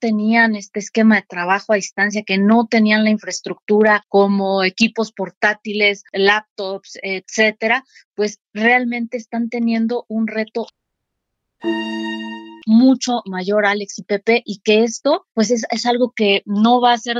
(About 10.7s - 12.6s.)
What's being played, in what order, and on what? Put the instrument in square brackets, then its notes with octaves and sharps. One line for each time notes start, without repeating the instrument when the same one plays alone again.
[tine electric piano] A3 [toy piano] E4 [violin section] A#5